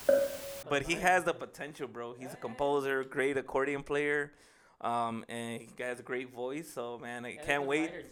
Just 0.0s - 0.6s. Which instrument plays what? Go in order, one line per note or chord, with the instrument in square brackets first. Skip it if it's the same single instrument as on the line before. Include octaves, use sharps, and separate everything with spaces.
[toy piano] C#5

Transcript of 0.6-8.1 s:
But he has the potential, bro. He's a composer, great accordion player, um, and he has a great voice. So man, I Yeah, can't wait.